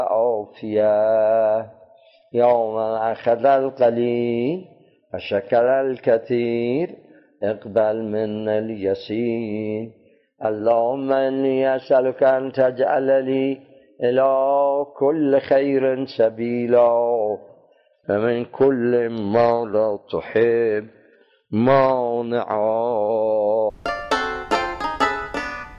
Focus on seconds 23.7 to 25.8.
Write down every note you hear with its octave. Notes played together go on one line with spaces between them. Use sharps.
D5 F5
C4 F#4 A4 C5
F4 A4 C5 D5 G5
D#4 G#4
G#4 A4 B4 E5
B3 D4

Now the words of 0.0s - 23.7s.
عافیه. یا من اخذ القلیل و شکر اقبل من الیسین. اللهم انی اسألك ان تجعل لي الى كل خير سبيلا ومن كل ما لا تحب مانعا.